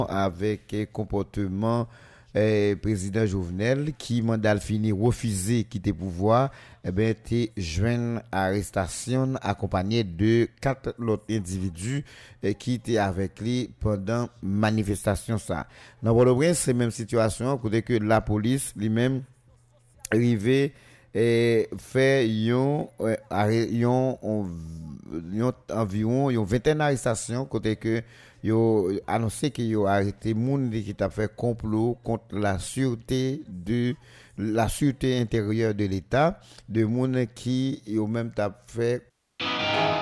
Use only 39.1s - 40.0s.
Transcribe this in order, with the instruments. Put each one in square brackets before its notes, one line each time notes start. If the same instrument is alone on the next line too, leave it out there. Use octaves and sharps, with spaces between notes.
[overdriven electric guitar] F#2 E3 [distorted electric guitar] B3 [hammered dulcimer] D#4 F#5
[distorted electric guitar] C#2 G#2 [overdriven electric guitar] G4 A#4
[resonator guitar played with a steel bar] D#3 E3 G#4 [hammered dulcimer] A5
[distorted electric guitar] F4 D#5